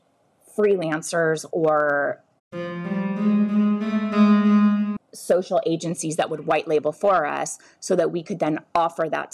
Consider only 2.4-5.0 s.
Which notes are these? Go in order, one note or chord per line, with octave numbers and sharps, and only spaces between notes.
F3
G3
G#3
G#3
A3
G#3
G#3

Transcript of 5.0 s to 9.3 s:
social agencies that would white label for us so that we could then offer that